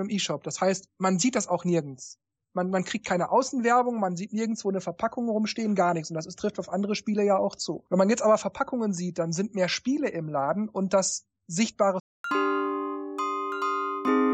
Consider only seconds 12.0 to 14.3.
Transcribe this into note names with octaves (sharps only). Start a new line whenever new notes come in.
F6
D4 G4 C6 D#6
C6 D#6
F6
C6 D#6
C4 D#4 G#4 C6 D#6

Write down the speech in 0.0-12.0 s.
im eShop. Das heißt, man sieht das auch nirgends. Man, man kriegt keine Außenwerbung, man sieht nirgendwo eine Verpackung rumstehen, gar nichts. Und das ist, trifft auf andere Spiele ja auch zu. Wenn man jetzt aber Verpackungen sieht, dann sind mehr Spiele im Laden und das sichtbare